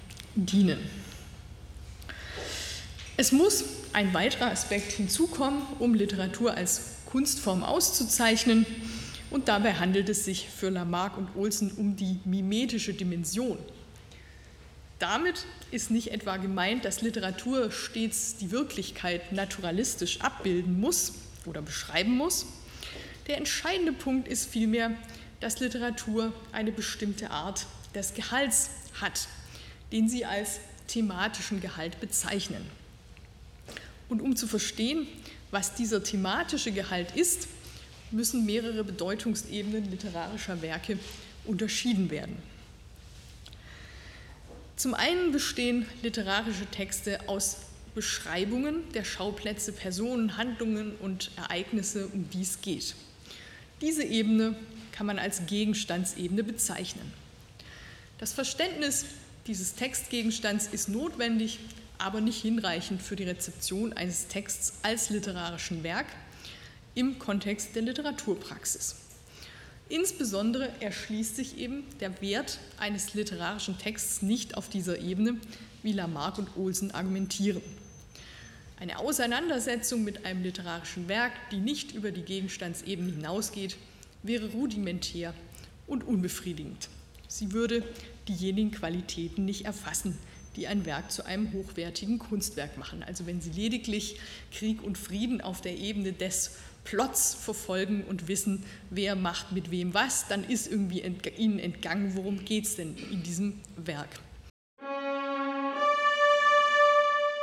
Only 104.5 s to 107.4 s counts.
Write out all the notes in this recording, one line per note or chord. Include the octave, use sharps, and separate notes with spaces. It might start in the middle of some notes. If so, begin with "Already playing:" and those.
C#4
D5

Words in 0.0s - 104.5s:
dienen. Es muss ein weiterer Aspekt hinzukommen, um Literatur als Kunstform auszuzeichnen, und dabei handelt es sich für Lamarck und Olsen um die mimetische Dimension. Damit ist nicht etwa gemeint, dass Literatur stets die Wirklichkeit naturalistisch abbilden muss oder beschreiben muss. Der entscheidende Punkt ist vielmehr, dass Literatur eine bestimmte Art des Gehalts hat, den sie als thematischen Gehalt bezeichnen. Und um zu verstehen, was dieser thematische Gehalt ist, müssen mehrere Bedeutungsebenen literarischer Werke unterschieden werden. Zum einen bestehen literarische Texte aus Beschreibungen der Schauplätze, Personen, Handlungen und Ereignisse, um die es geht. Diese Ebene kann man als Gegenstandsebene bezeichnen. Das Verständnis dieses Textgegenstands ist notwendig, aber nicht hinreichend für die Rezeption eines Texts als literarischen Werk im Kontext der Literaturpraxis. Insbesondere erschließt sich eben der Wert eines literarischen Texts nicht auf dieser Ebene, wie Lamarck und Olsen argumentieren. Eine Auseinandersetzung mit einem literarischen Werk, die nicht über die Gegenstandsebene hinausgeht, wäre rudimentär und unbefriedigend. Sie würde diejenigen Qualitäten nicht erfassen, die ein Werk zu einem hochwertigen Kunstwerk machen. Also wenn Sie lediglich Krieg und Frieden auf der Ebene des Plots verfolgen und wissen, wer macht mit wem was, dann ist irgendwie Ihnen entgangen, worum geht es denn in diesem Werk.